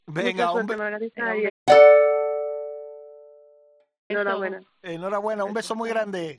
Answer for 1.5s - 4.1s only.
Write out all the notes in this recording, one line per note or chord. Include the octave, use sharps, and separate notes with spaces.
A4 D5 F#5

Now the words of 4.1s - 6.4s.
enhorabuena. enhorabuena, un beso muy grande.